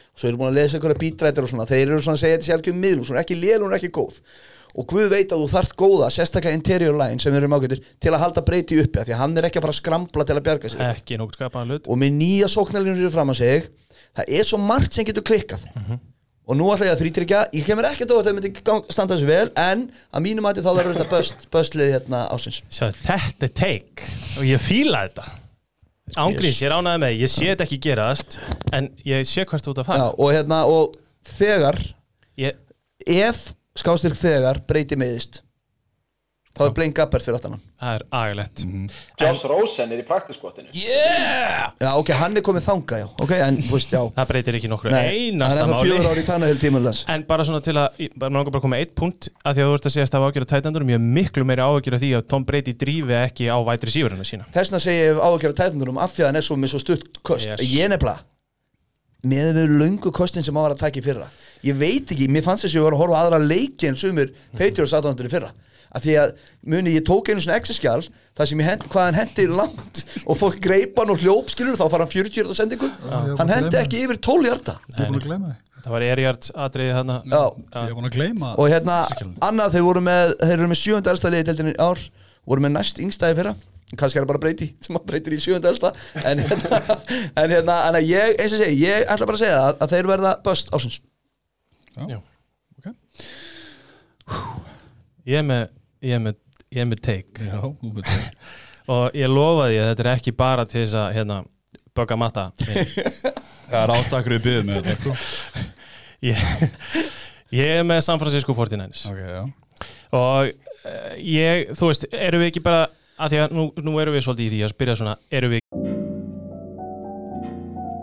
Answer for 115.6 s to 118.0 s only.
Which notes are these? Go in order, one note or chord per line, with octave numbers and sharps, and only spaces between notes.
G#1 F#2 D#3 G3 C4 D5
E5
F#5
G5
F2 D3 F3 A#3 F#5
F#5
F5